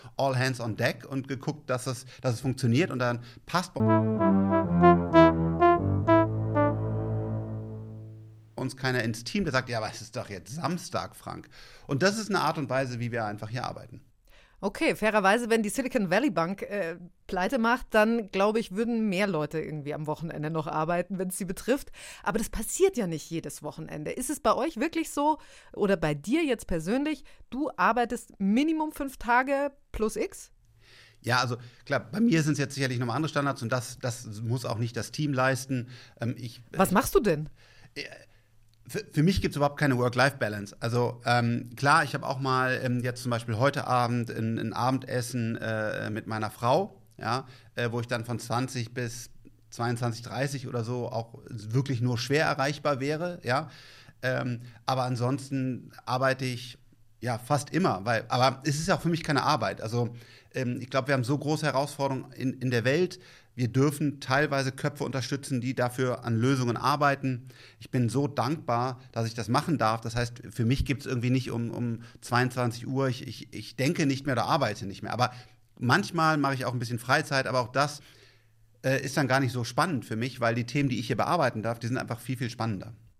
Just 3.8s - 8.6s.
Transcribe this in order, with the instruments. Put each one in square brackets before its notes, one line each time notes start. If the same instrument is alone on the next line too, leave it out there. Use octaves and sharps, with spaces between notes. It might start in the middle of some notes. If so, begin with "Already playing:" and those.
Already playing: [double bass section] A2 A3
[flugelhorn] E4
[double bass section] G2 G3 [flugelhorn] E4
[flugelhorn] E4
[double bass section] F2 F3
[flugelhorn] F4
[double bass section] E2 E3 [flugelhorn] E4
[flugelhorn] F4
[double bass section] G1 G2
[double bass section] A1 A2 [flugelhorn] E4
[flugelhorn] D4